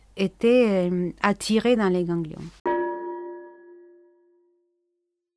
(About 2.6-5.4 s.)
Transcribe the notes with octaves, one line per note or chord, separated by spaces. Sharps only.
F4 D5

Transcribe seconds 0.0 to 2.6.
étaient euh, attirées dans les ganglions.